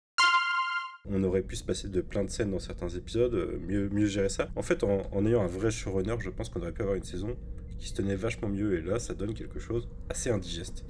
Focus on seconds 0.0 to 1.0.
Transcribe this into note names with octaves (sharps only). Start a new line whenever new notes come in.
C6 F6